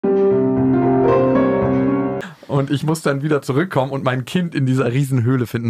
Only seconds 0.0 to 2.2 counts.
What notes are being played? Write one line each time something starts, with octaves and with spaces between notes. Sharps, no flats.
G3 G4
C3
C2
F4
C3 G4
A#4
C2 C5
G3 C#5
C2
C#4